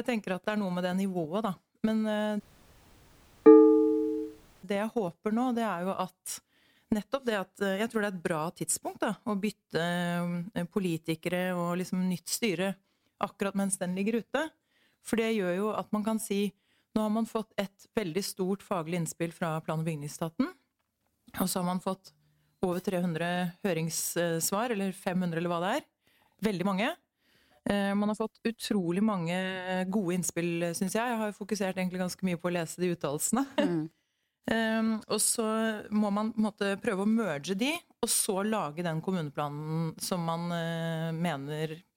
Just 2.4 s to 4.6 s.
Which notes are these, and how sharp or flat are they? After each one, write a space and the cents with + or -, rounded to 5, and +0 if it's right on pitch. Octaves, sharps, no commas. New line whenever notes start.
D#4 +0 A4 +0